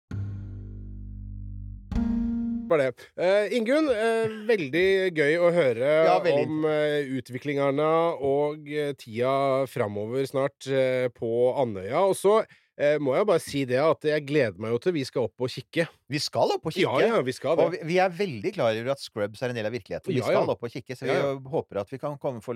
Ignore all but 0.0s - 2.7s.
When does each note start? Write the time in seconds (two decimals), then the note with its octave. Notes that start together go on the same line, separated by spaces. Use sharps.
0.11 G1
1.92 G#3 A#3